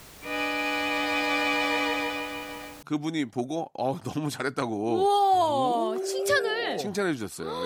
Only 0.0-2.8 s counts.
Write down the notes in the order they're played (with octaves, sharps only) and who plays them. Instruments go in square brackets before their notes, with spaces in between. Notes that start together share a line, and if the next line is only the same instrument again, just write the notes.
[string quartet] D4 B4 D5 D#5 F#5 G#5